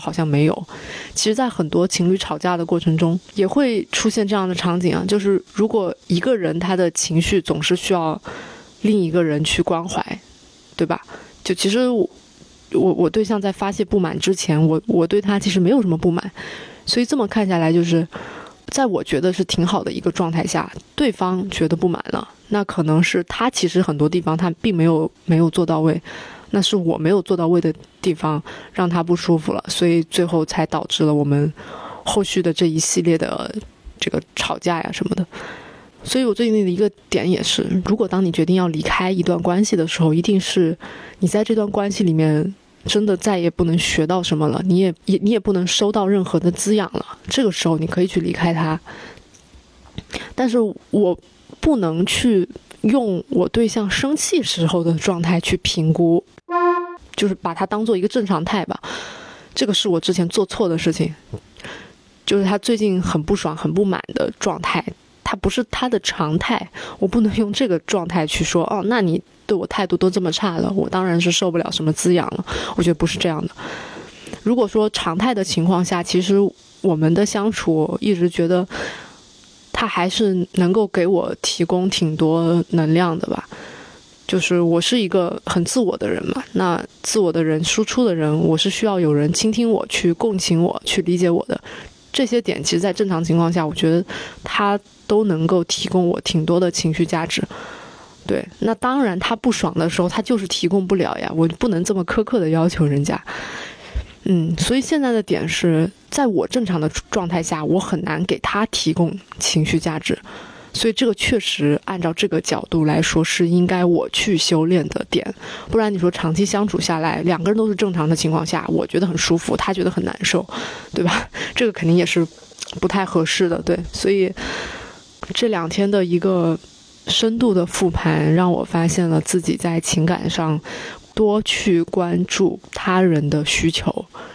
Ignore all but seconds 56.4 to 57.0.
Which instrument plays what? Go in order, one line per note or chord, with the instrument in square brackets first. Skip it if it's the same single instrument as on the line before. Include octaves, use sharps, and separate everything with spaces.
[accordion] F4